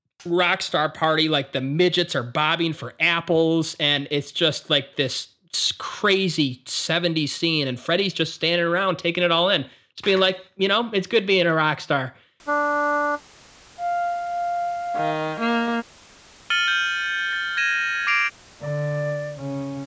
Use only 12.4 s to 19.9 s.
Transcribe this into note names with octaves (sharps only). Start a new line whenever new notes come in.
D4
F5
D#3
A#3
F6 A6 C#7 D#7 F#7 G7
G6
A6
G#6 A#6 D#7 E7
D6 A#6 C7 D7 F7
D3 D5
C#3 C#4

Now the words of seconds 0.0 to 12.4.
rock star party, like the midgets are bobbing for apples, and it's just like this s- crazy 70s scene, and Freddie's just standing around taking it all in. Just being like, you know, it's good being a rock star.